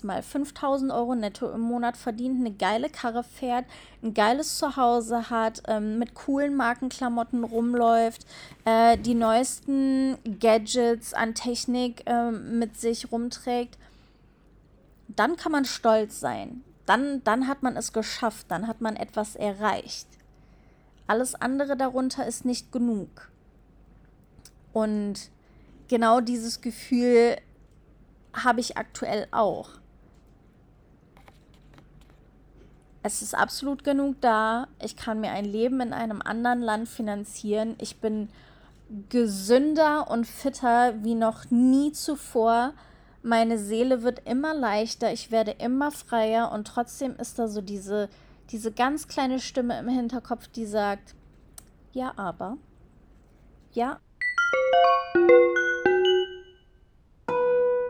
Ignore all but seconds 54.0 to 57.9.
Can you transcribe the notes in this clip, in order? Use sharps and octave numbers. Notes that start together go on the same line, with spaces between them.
B6
F6
C5
F5
C#6
F4
B4
F#6
F#4
F#7
B4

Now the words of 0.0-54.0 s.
mal, 5000 Euro netto im Monat verdient, eine geile Karre fährt, ein geiles Zuhause hat, ähm, mit coolen Markenklamotten rumläuft, äh, die neuesten Gadgets an Technik äh, mit sich rumträgt, dann kann man stolz sein. Dann, dann hat man es geschafft, dann hat man etwas erreicht. Alles andere darunter ist nicht genug. Und genau dieses Gefühl habe ich aktuell auch. Es ist absolut genug da. Ich kann mir ein Leben in einem anderen Land finanzieren. Ich bin gesünder und fitter wie noch nie zuvor. Meine Seele wird immer leichter, ich werde immer freier und trotzdem ist da so diese, diese ganz kleine Stimme im Hinterkopf, die sagt, ja aber, ja